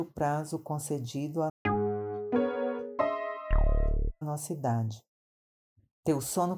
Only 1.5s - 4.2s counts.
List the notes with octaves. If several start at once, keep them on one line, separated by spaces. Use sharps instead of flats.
G#2 G#4
B3 A#4 C#5
D#5 E5 C6
D1